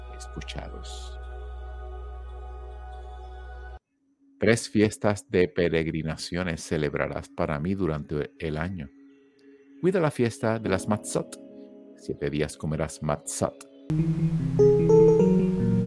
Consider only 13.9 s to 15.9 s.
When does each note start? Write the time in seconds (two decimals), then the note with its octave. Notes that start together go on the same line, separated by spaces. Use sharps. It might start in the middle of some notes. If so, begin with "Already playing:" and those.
Already playing: D#3
13.99 E3
14.19 E3
14.39 C3
14.59 C3 G#4
14.79 E3
14.89 A4
15.00 E3
15.08 A4
15.19 F#3 A#4
15.39 F#3
15.60 A#2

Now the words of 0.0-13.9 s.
escuchados. Tres fiestas de peregrinaciones celebrarás para mí durante el año. Cuida la fiesta de las matzot. Siete días comerás matzot,